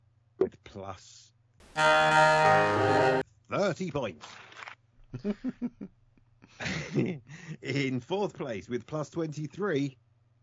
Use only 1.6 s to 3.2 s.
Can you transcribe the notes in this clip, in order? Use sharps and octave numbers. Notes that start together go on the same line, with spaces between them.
D#3
D#3
G#2
C3
D#3
C3